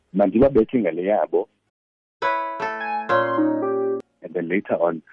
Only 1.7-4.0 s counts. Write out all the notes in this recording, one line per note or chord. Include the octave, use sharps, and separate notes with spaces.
E4 B4 C#5
A3 A4
G#5
A#2 C#4 C6
D#4
G4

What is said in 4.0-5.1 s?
and then later on